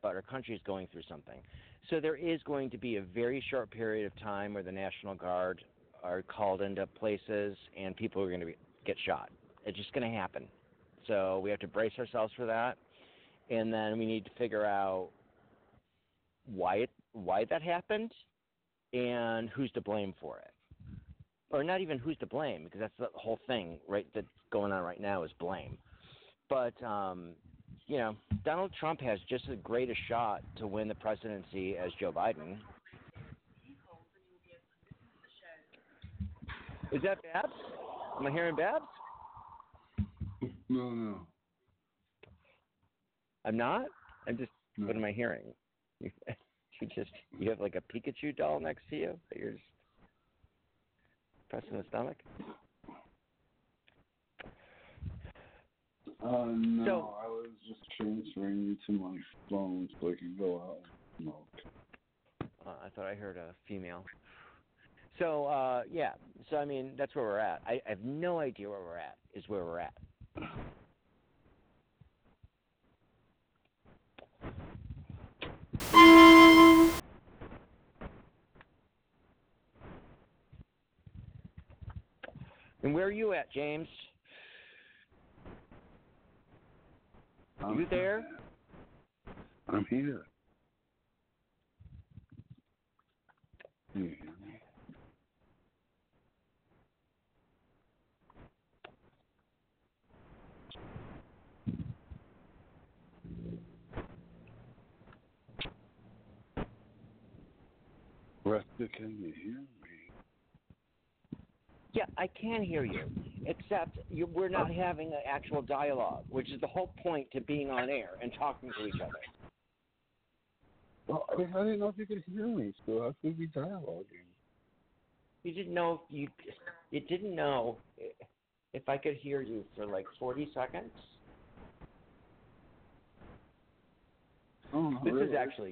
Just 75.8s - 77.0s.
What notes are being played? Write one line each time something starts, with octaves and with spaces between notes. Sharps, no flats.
E4 C6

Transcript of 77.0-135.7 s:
And where are you at, James? I'm you there? I'm here. Can you hear me? Can you hear me? Yeah, I can hear you, except you, we're not having an actual dialogue, which is the whole point to being on air and talking to each other. Well, I, didn't know if you could hear me, so how could we be dialoguing? You didn't know if you you didn't know if I could hear you for like 40 seconds. Oh, This is actually